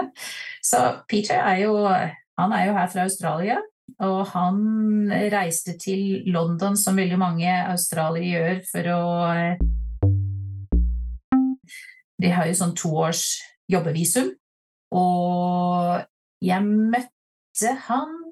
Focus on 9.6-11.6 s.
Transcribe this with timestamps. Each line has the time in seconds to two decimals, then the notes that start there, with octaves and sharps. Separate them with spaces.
9.61 A1
10.03 G2
10.72 A#1
11.32 C4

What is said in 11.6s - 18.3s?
De har jo sånn toårs jobbevisum. Og jeg møtte han